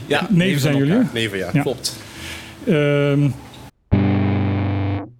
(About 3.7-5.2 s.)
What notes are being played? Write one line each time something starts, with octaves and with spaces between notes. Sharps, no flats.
G2 B2 G3 D4